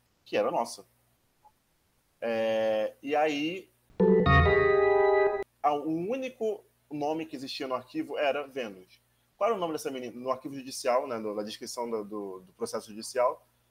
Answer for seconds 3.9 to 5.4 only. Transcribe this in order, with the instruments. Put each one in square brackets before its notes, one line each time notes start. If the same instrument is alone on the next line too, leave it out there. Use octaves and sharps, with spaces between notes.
[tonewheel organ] F#3 G3 A4 B4
E2 C#3 F5 C#6 D#6 A#6
G4 G#4 D#5 B5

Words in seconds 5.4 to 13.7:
o único nome que existia no arquivo era Vênus. Qual era o nome dessa menina? No arquivo judicial, né, na descrição do, do, do, processo judicial,